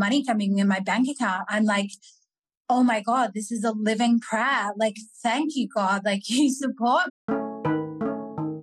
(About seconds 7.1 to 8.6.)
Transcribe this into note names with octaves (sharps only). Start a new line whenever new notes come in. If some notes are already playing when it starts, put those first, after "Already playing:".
A3 C#4
D#3 B4
A3 C#4
D#3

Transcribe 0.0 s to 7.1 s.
money coming in my bank account, I'm like, oh my God, this is a living prayer. Like, thank you, God. Like you support